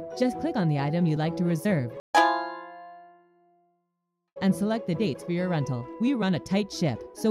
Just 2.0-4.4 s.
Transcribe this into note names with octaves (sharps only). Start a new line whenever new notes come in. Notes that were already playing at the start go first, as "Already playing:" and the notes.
F3 E4 F4 G#5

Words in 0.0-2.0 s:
just click on the item you'd like to reserve